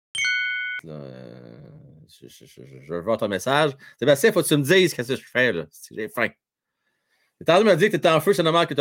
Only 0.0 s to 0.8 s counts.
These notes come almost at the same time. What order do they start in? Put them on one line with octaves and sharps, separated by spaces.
G7 C#7 C7 F#6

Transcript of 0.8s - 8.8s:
Je, je, veux voir ton message. Sébastien, faut que tu me dises ce que je fais. Là. J'ai faim. Tu en train de me dire que tu es en feu, c'est normal que tu